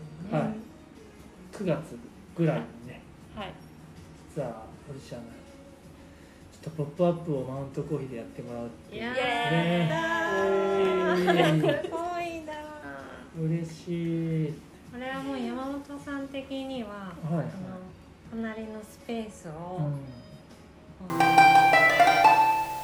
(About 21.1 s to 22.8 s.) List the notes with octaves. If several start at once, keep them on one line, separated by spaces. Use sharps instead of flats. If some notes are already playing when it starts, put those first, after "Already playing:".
Already playing: C3 E3
G5
G5
G5
E5
D5
F5
G5
A5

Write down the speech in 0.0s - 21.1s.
にね。はい。9月 ぐらいにね。はい。実はポリシャのちょっと「ポップアップをマウントコーヒーでやってもらうっていう。いやね。ー、ね すごいなー。嬉しいこれはもう山本さん的には、はいはい。あの隣のスペースをうん。